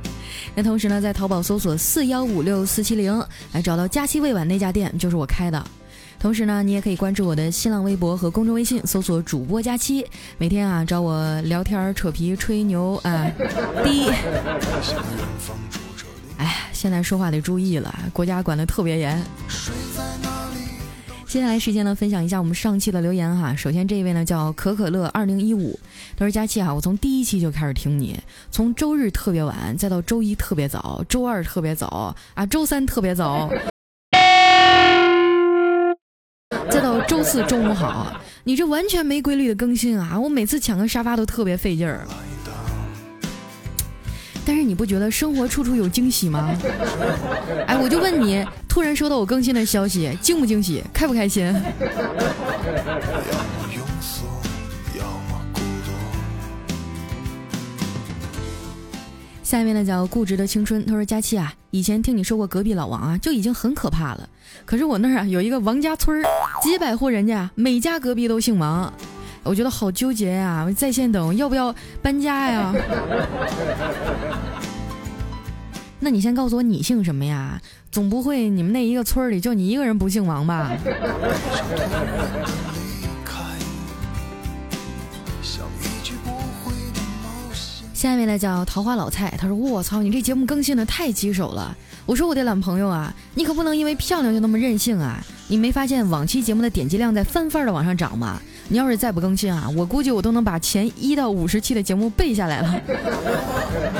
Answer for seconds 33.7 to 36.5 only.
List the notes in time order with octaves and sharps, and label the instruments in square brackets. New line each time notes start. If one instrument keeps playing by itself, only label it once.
[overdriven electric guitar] F4 F#5